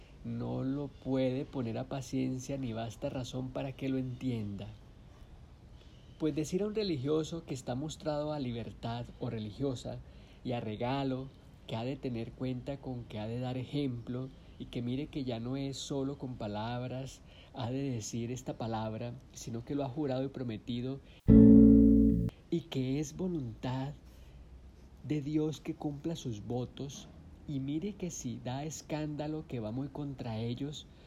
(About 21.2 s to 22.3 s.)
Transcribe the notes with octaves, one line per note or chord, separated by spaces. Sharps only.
A#1 A3 C#4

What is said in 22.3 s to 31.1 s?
y que es voluntad de Dios que cumpla sus votos y mire que si da escándalo que va muy contra ellos,